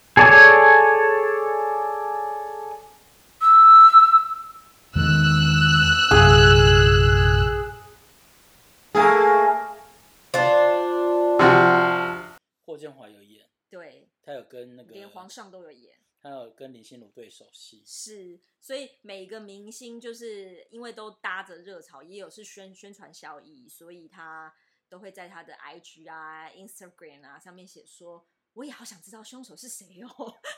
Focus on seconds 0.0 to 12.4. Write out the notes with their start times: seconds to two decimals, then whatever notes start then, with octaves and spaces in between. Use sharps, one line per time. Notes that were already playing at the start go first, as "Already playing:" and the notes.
0.17 G#4 A4 C#5 D5 G#5
3.41 E6
4.95 E2 D#3 G#3 E6 F#6
6.11 A#1 F#2 C3 G#4
8.95 A3 A#3 G#4
10.34 D4 F4 C5
11.39 C3 F3 F#4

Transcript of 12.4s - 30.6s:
霍建华有演，对，他有跟那个连皇上都有演。他有跟林心如对手戏。是，所以每个明星就是因为都搭着热潮，也有是宣宣传效益，所以他 都会在他的 IG 啊、Instagram 啊上面写说，我也好想知道凶手是谁哦，